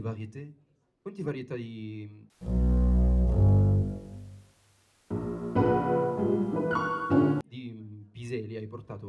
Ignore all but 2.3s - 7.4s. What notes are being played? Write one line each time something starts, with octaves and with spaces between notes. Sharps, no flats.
B1
G1
A#1
A#1 A#2 C#3 B4 F#5 B5
A#2 G3 G#3
E3 A#3 B4
C#6 F6 F#6
A#2 D3 C#4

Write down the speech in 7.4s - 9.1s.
di piselli hai portato